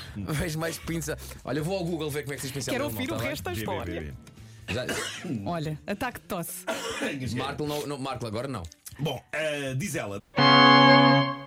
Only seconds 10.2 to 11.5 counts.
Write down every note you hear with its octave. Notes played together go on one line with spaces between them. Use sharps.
C#3 B3 C#5 C6